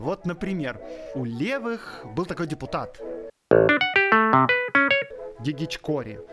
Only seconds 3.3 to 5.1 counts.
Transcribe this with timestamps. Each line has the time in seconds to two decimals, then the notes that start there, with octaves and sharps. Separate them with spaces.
3.51 A1
3.69 D4
3.81 F#5
3.96 G4
4.12 A3
4.33 C3
4.49 B4
4.75 C#4
4.91 C#5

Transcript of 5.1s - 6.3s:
Гигич Кори.